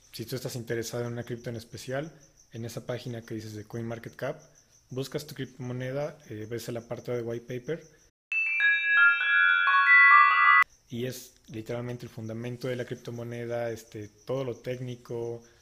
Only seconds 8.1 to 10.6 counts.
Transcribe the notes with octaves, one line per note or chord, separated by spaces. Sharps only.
E7
D7
G#6
F6
F#6
F#6
C#6
B6
D6
D#6
D6